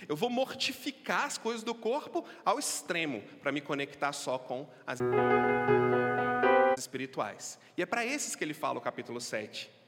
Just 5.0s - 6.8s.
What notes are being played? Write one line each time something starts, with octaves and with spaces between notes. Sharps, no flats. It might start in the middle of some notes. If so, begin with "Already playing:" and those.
Already playing: B2
G#4
B3
G#4
B3
G#4
B2 G#4
B3
B3
C4 G4 B4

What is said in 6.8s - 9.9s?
espirituais. E é para esses que ele fala o capítulo 7.